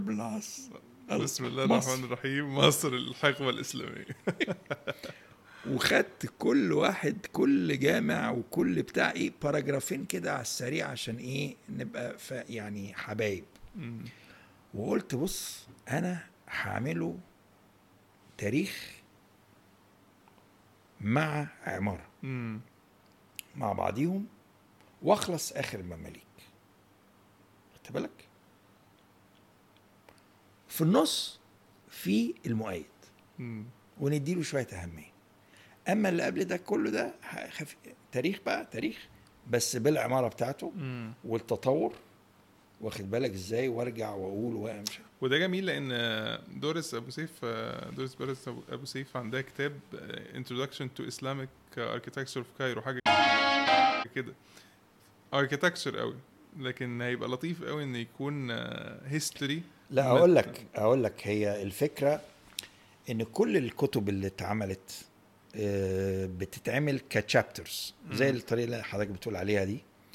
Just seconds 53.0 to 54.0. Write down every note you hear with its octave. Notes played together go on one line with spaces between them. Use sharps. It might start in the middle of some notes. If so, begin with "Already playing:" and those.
D#4 F5 G#5
C#4
C4 D#5 G5